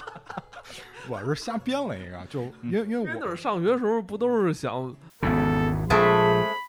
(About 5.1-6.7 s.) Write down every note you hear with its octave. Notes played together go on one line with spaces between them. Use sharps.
G#1 E2 C#3 B3 A4
A#1 G#3 A3 C4 G#4 B5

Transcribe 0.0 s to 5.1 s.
我是瞎编了一个，就因为因为我因为那会儿上学的时候不都是想